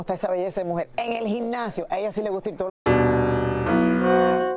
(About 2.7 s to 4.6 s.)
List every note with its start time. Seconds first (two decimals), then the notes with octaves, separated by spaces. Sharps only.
2.86 D#1 B2 D4
3.66 B1 B3 E4
4.00 F#4 C5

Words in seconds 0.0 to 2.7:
está esa belleza de mujer, en el gimnasio, a ella sí le gusta ir todos